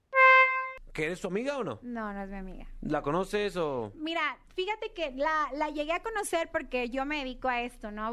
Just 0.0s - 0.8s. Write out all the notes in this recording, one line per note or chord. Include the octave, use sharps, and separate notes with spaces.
C5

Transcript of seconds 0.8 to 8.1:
que eres su amiga o no. No, no es mi amiga. ¿La conoces o...? Mira, fíjate que la, la llegué a conocer porque yo me dedico a esto, ¿no?